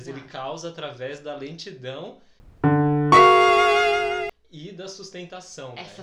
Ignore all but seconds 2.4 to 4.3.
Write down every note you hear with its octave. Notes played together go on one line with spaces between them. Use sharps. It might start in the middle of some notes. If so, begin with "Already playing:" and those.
D3
F#4 G#4 A#4 F5 C#6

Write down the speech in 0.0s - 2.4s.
Exato. ele causa através da lentidão